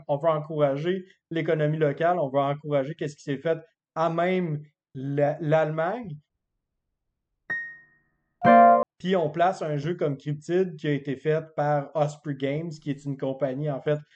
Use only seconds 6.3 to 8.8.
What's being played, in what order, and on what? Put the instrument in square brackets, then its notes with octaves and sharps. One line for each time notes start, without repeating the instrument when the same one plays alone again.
[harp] A#6
[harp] A#3 C5 D5 [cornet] F5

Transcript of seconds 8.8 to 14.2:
Puis on place un jeu comme Cryptid qui a été fait par Osprey Games, qui est une compagnie en fait